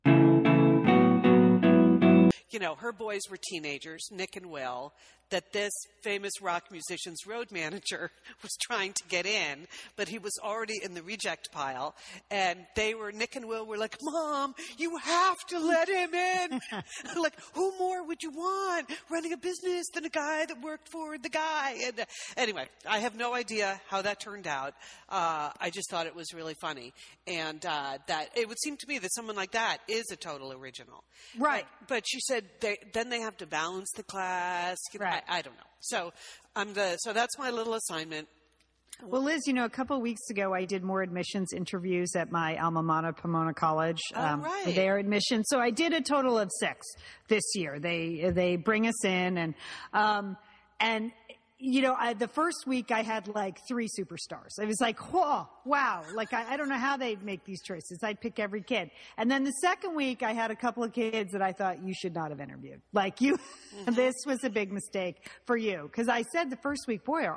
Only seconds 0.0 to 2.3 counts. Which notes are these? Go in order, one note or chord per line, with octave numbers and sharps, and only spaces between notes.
C#3 E3 A3 E4
C#3 E3 A3 E4
A2 F#3 B3 F#4
A2 F#3 B3 F#4
G#2 F#3 B3 E4
G#2 F#3 B3 E4